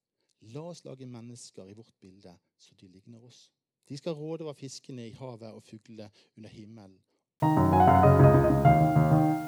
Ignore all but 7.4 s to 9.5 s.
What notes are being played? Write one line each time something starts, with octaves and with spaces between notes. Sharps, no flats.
D#3 A#5
F#2
F#3 G#5
F#5
F#2 F5
F#5
C#3 D#5
C#2 D#5
C#2
D#5
C#2
D#2 F5
D#3
D#2
D#3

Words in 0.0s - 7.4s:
La oss lage mennesker i vårt bilde så de ligner oss. De skal råde over fiskene i havet og fuglene under himmelen,